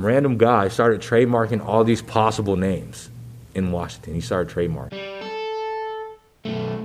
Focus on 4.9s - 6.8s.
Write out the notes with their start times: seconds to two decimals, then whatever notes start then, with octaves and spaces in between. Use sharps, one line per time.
4.93 G3
5.21 A4
6.45 B1 A3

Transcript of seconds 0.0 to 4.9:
random guy, started trademarking all these possible names in Washington. He started trademarking,